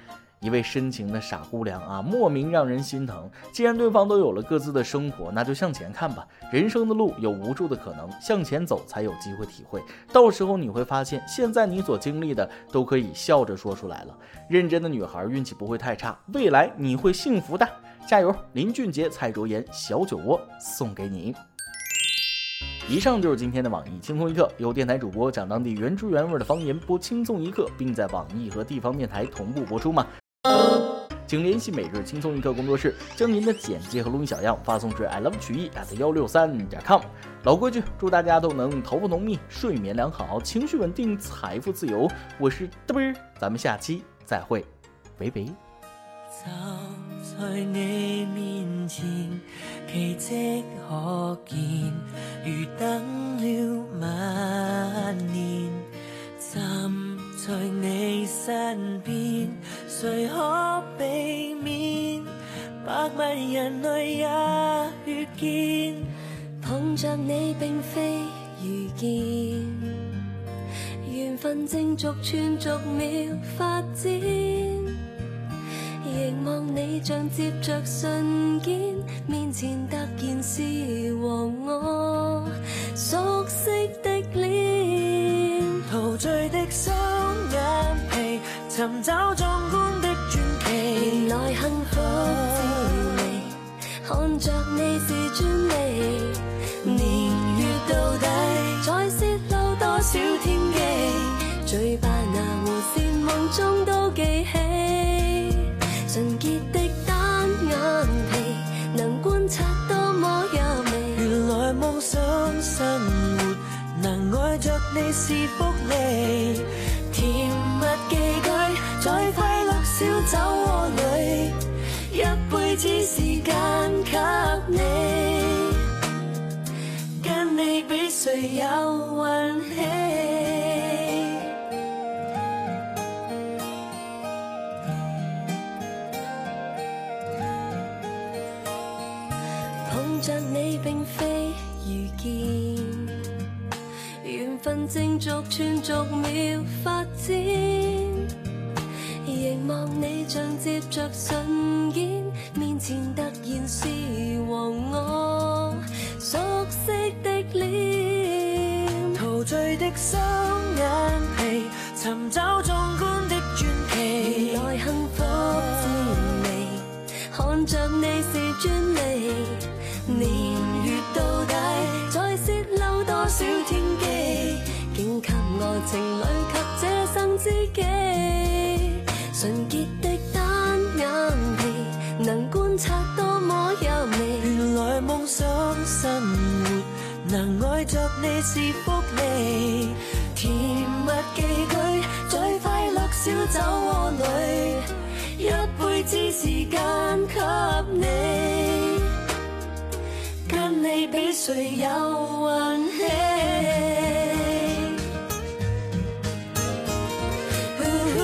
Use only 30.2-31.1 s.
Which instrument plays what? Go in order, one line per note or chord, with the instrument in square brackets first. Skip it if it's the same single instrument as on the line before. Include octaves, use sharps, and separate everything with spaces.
[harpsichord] C4
G#3
D3
A#3